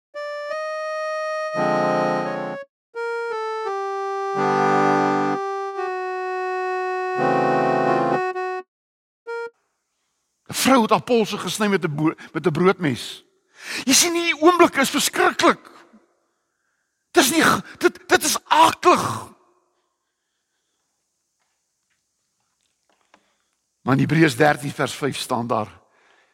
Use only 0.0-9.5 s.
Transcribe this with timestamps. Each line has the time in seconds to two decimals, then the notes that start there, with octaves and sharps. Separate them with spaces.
0.15 D5
0.50 D#5
1.55 D3 F3 G#3 C4
2.25 C#5
2.95 A#4
3.31 A4
3.65 G4
4.35 D3 G3 B3 D4
5.77 F#4
7.17 C#3 E3 A3 C4
7.87 F4
8.10 F#4
8.35 F#4
9.28 A#4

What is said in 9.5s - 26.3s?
'n Vrou het haar polse gesny met 'n met 'n broodmes. Jy sien hierdie oomblik is verskriklik. Dis nie dit dit is aklig. Maar in Hebreërs 13 vers 5 staan daar